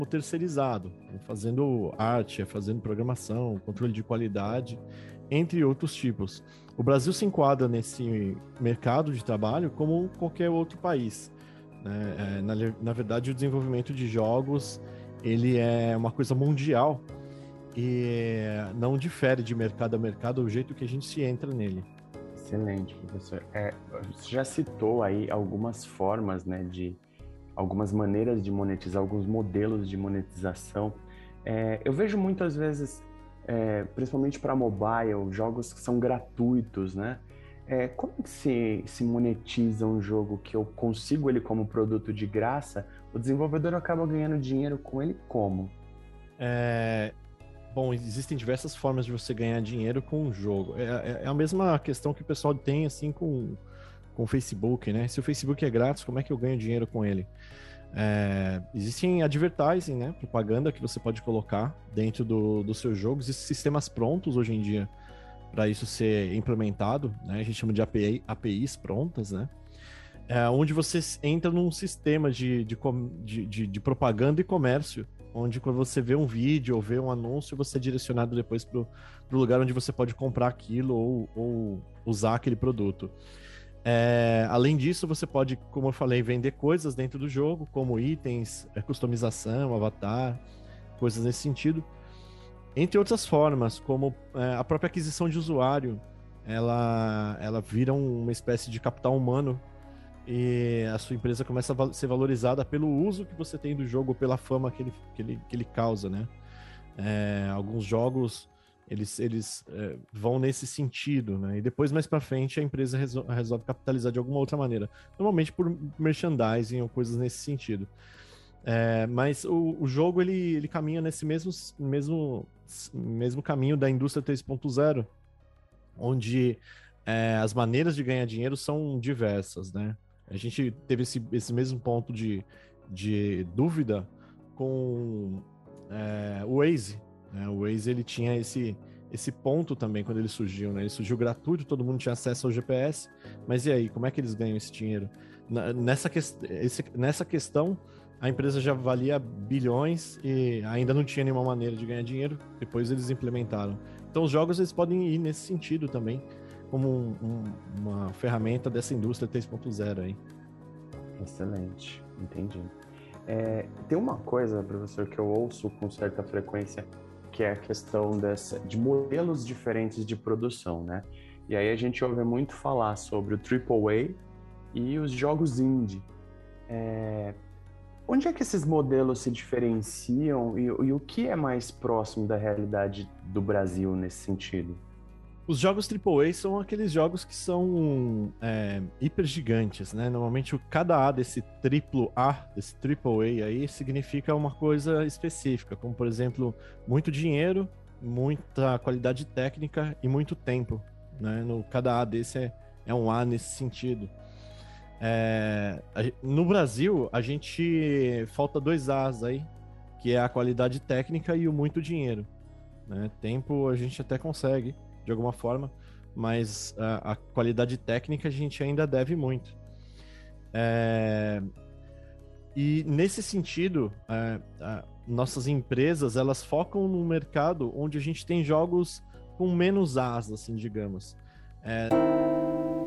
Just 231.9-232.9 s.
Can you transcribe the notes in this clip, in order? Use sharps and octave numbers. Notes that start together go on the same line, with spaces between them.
D#3 C4 E4